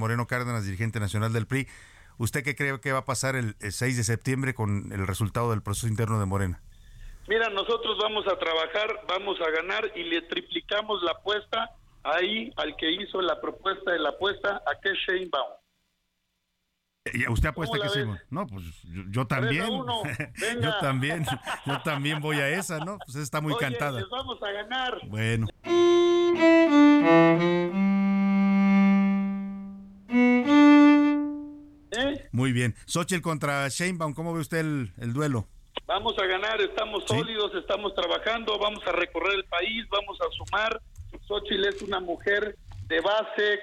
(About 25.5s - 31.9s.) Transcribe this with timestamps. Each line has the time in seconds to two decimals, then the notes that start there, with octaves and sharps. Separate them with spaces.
25.67 F4
26.36 E4
26.70 D4
27.04 E3
27.38 F3
27.72 G3
30.11 B3
30.45 D4